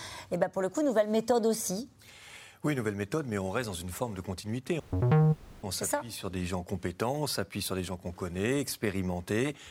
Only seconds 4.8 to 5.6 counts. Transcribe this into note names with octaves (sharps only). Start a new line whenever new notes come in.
F#2
B2
D#3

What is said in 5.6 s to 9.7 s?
On s'appuie sur des gens compétents, on s'appuie sur des gens qu'on connaît, expérimentés.